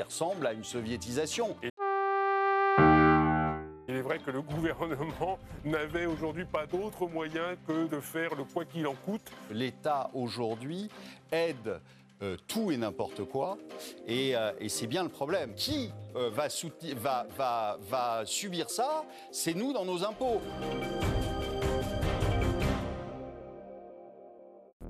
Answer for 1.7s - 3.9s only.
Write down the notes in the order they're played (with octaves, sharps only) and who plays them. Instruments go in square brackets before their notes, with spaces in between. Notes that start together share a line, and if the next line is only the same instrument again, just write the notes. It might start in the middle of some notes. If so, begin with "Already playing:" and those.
[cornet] G4
[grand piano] D#2